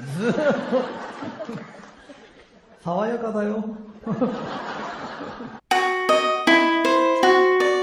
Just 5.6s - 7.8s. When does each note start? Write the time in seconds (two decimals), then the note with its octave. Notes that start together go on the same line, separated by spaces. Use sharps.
5.71 F#4
6.09 D#5
6.47 E4
6.85 C5
7.23 F#4
7.60 D5